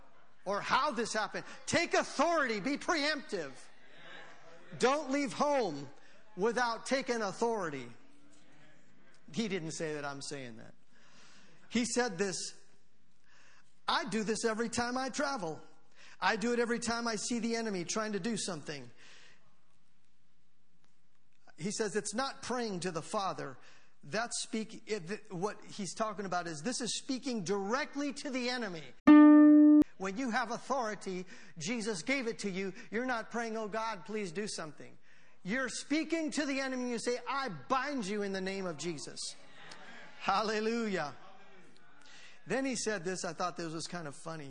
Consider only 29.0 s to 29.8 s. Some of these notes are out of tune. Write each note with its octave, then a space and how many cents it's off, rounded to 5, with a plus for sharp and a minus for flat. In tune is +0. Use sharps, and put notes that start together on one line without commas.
D4 +35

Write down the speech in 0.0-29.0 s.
or how this happened. Take authority, be preemptive. Don't leave home without taking authority. He didn't say that, I'm saying that. He said this I do this every time I travel. I do it every time I see the enemy trying to do something. He says it's not praying to the Father. That's speaking, what he's talking about is this is speaking directly to the enemy.